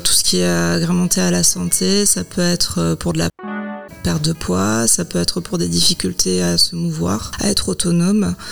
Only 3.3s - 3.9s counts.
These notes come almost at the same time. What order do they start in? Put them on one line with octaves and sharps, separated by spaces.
F#4 G#3 D4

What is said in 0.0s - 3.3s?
Tout ce qui est agrémenté à la santé, ça peut être euh, pour de la